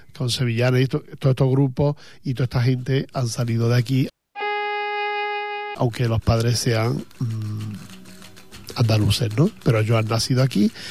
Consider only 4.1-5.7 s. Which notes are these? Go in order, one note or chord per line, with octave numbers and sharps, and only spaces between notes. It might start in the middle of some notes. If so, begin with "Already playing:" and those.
G#4